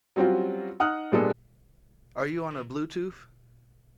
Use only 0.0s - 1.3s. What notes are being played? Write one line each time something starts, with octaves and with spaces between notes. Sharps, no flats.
F#3 G3 C4 C#4 F4 F#4
D#4 F#5 D#6 F6 F#6
A#2 G3 G#3 B3 D4 A4